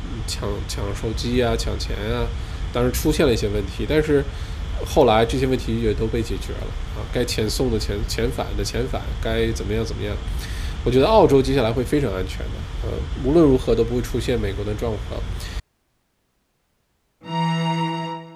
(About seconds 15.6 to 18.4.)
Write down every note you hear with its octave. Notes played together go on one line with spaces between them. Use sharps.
E3 A#5